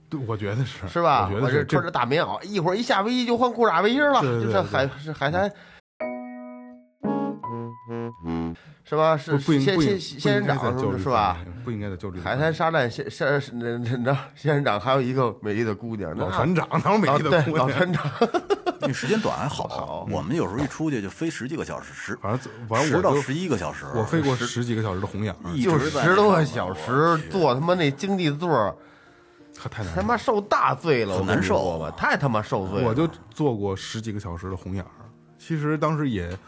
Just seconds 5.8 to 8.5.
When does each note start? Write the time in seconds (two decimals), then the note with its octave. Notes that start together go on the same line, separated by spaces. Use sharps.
6.00 B3 D#5 C#7
7.03 D3 G#3 A#3 C#4
7.43 A#2 B5
7.84 A#2
8.18 E2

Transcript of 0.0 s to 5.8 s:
对，我觉得是是吧？我觉得是这穿着大棉袄，一会儿一下飞机就换裤衩背心了，对对对就是海是海滩，